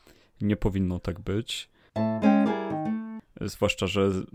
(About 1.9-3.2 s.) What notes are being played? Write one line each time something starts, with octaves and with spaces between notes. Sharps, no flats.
A2 E5 A5
G#3 C#4 G#4 G5
G3 E4 G#4 A#4 D5
D#3
A3